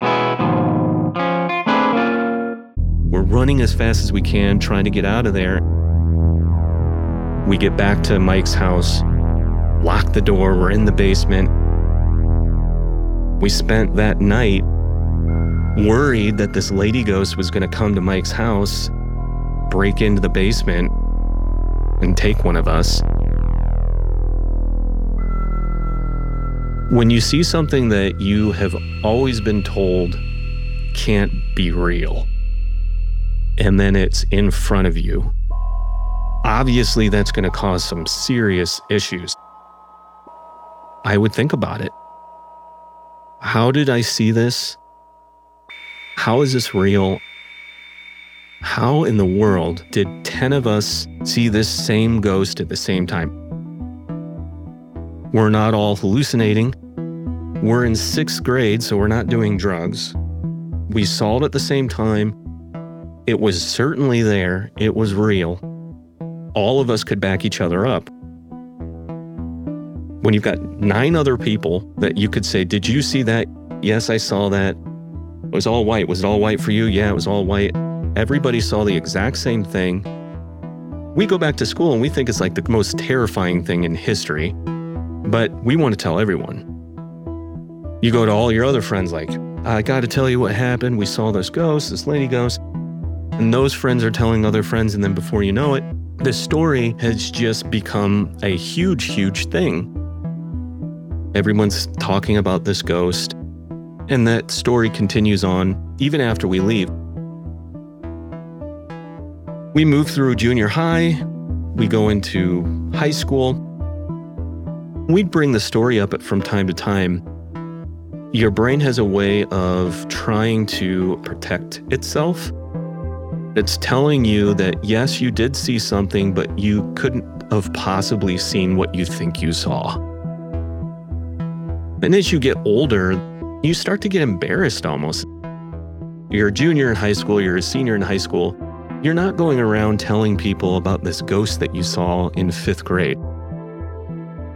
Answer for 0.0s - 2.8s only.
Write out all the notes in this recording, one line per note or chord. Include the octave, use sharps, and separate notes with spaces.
B2 G#3 B3 C#4 E4
D#2 G#2 B2 F3
F3 C#4
F4
A3 C4 D4 G#4 B4
A#3 C#4 F4